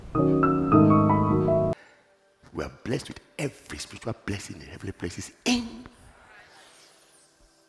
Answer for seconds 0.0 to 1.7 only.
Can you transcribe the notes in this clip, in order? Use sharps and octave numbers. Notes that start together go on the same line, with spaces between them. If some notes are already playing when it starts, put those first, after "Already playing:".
D#3 F#3 C#4 D#6
E6
G#2 D#3 A3 D#4 D#6
C#6
B5
D#3 F#3 A3
E5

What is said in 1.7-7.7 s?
We are blessed with every spiritual blessing in heavenly places in.